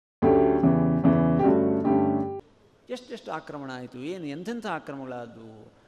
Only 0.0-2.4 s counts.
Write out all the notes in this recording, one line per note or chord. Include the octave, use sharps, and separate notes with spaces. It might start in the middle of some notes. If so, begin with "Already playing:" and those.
D2 D3 F#3 A3 C#4 G4
E2 C#3 E3
E2 C#3 E3
G4
G2 D3 A3 C#4 F#4
G2 D3 A3 C#4 G4